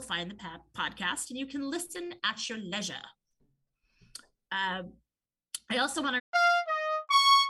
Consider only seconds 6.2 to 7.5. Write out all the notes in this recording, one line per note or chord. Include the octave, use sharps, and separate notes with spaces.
F5
D#5
C#6